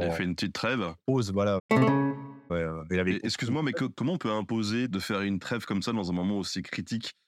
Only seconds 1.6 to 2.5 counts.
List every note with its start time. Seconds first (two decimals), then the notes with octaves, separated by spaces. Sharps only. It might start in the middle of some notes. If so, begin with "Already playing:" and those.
1.71 A3
1.76 C3
1.82 A3
1.87 C#3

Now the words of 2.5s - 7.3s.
Ouais, il avait... Excuse-moi, mais que, comment on peut imposer de faire une trêve comme ça dans un moment aussi critique?